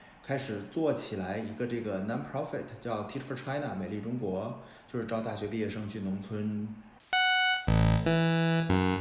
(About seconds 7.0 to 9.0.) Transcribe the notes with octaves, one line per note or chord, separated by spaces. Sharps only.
F#5
A1
E3
F#2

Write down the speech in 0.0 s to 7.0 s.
开始做起来一个这个 non-profit 叫 Teach for China 美丽中国，就是招大学毕业生去农村